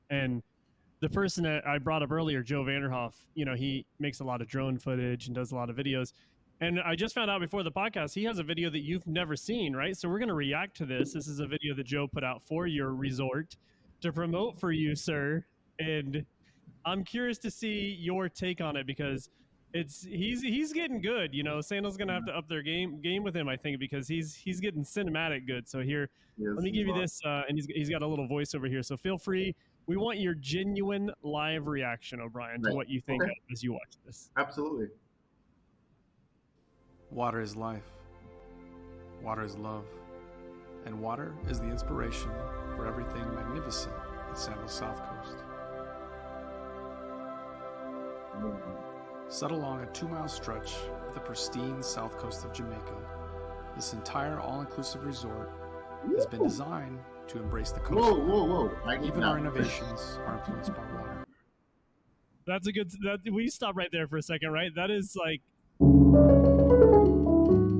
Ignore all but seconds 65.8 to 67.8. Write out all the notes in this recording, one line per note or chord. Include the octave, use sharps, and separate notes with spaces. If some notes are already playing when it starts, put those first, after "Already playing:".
Already playing: D2 C#3 F#3
D5
C#5
C#5
C#5
B4
A4
G#4
F#4
E4
G#2 F#3 F#4